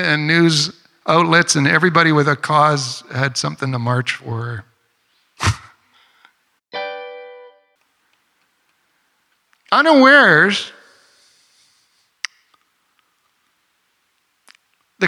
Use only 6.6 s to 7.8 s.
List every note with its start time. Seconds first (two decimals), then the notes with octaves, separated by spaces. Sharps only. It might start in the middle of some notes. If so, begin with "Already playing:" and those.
6.74 B4 D5 G5